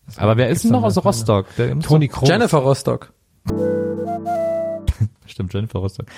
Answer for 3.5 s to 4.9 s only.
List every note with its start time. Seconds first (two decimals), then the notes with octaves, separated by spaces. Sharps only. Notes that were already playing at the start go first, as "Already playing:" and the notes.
Already playing: G2 E3 A3
3.58 B4
3.97 B4
4.06 F5
4.25 F5
4.35 E5